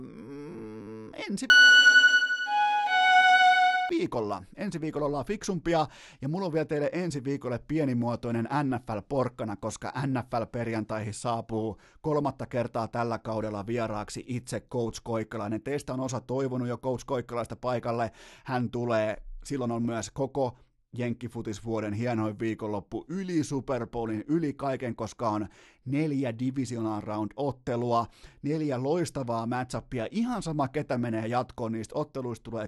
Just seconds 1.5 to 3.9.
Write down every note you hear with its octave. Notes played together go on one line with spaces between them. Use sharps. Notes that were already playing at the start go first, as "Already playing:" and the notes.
Already playing: F#6
G#5
F#5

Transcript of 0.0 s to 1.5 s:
mm, ensi